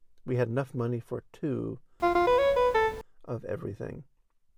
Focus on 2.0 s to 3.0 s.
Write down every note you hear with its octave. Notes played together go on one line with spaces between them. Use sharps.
F4
F4
B4
C#5
B4
A4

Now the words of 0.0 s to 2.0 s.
we had enough money for two